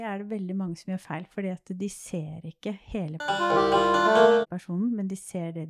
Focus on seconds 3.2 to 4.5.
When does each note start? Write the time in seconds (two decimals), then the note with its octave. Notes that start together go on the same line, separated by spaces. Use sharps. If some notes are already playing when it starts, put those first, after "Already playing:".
Already playing: D4
3.28 G3
3.39 F4
3.50 C2
3.56 G4
3.72 G3 F4
3.94 D4
4.05 A3
4.15 A#3
4.30 A3